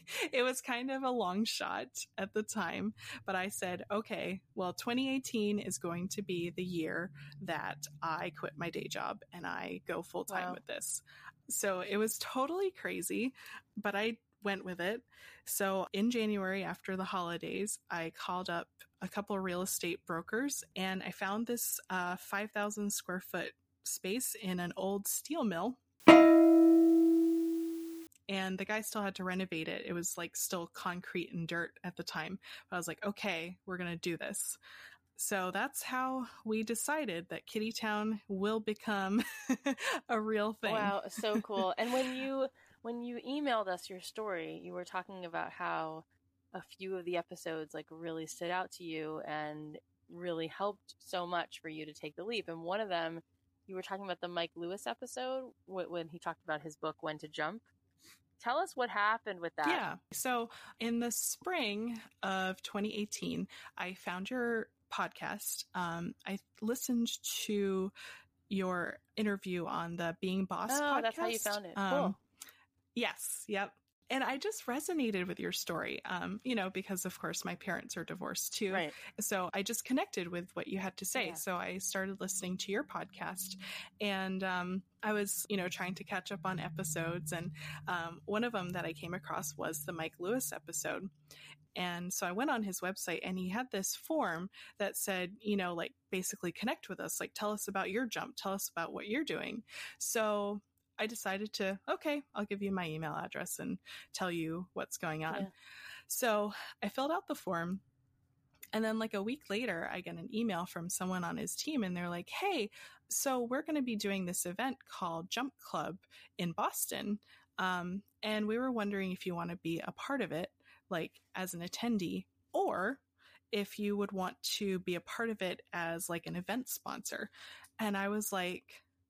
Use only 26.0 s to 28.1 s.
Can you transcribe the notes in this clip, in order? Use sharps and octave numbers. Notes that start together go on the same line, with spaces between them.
E4 D#5 F5